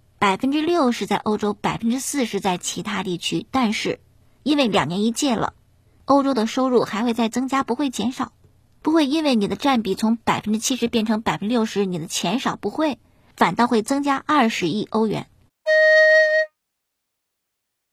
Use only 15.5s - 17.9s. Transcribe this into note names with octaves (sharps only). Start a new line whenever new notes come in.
D#5